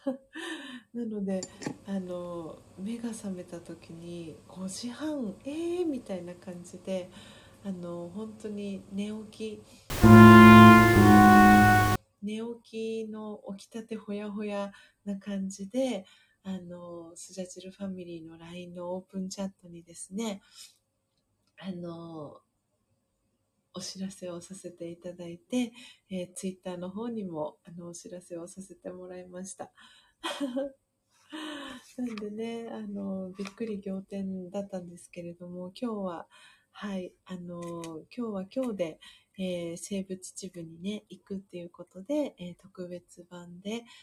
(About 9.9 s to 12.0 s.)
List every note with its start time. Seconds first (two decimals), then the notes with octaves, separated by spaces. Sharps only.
10.03 A2 F4
10.95 G#2 F#4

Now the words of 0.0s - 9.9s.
なので、あの、目が覚めた時に5時半、えーみたいな感じで、あの、本当に寝起き、